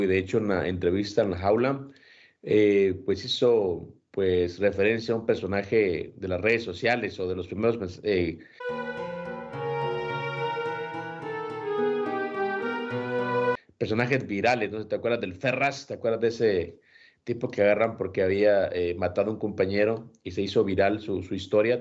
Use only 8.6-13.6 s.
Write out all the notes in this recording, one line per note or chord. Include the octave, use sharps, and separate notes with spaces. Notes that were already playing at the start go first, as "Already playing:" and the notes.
Already playing: B4
D#2
F3
D#2
C#3 A#4
D2
C#3
E3
E3
E3
D#3 A4
D#3
G#4
B3
D#4 G4
G#3 G4
B3 A#4
B2 B4
G3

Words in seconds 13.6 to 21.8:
personajes virales. ¿no? ¿Te acuerdas del Ferraz? ¿Te acuerdas de ese tipo que agarran porque había matado a un compañero y se hizo viral su, su historia?